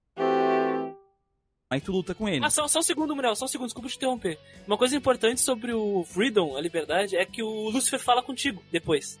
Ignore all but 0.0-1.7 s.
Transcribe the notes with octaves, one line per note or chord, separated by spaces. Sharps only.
E3 A3 C4 F#4 G4